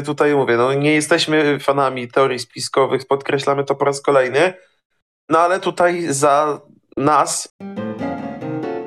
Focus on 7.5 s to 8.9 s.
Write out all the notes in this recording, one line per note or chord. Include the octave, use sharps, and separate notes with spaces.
G3
D2 A2 C5
F2 B2 D3 C#4 E4 F5
D2 C#4
C3 D#3
C#4 F4 F#4 A4